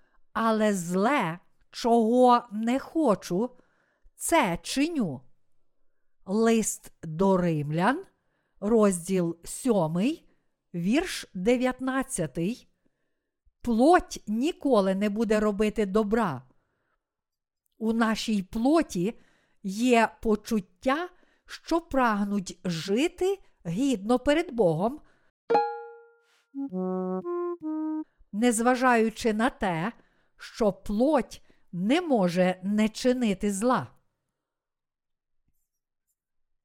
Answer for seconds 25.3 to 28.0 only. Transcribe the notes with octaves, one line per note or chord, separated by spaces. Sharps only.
A#4 G#5
C#4
F#3
F4
D#4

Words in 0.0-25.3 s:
але зле, чого не хочу, це чиню. Лист до римлян, розділ 7, вірш 19. Плоть ніколи не буде робити добра. У нашій плоті є почуття, що прагнуть жити гідно перед Богом,